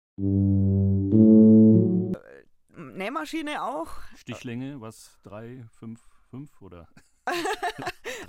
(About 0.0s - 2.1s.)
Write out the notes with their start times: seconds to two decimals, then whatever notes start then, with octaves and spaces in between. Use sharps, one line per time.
0.19 G2
1.12 A2
1.74 F#3